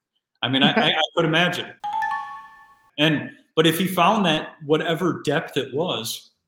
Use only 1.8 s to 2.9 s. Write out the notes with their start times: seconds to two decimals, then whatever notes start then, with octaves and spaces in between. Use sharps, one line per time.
1.84 G#5
1.93 A5
2.02 A6
2.11 C#6